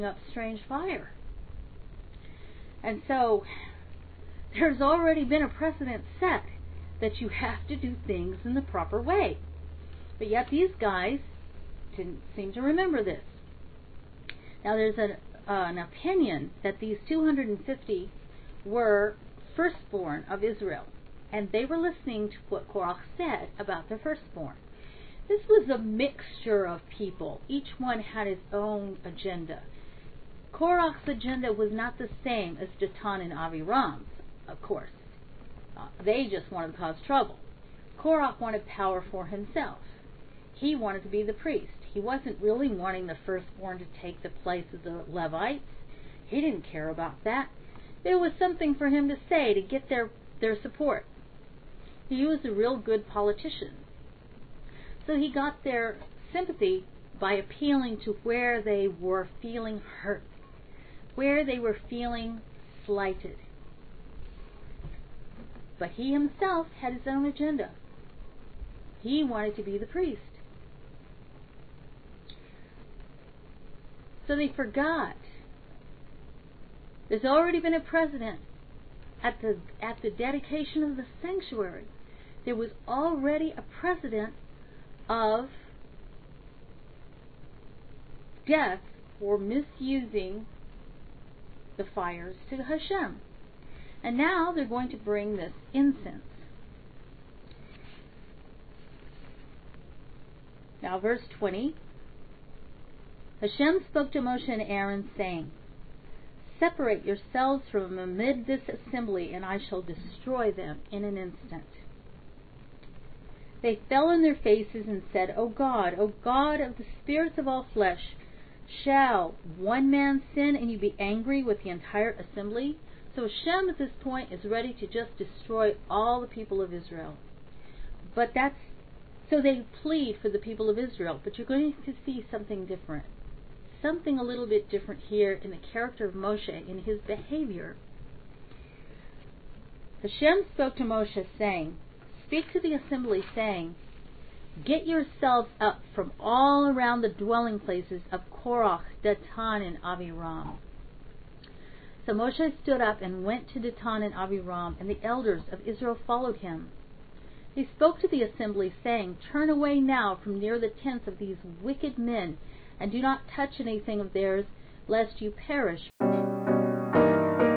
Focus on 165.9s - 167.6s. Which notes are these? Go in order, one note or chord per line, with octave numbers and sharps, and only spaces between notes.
B2 G3 C#4
B2 G3 C#4
G2 E3 A#3 D#4 A#4
A#3 D#4 A#4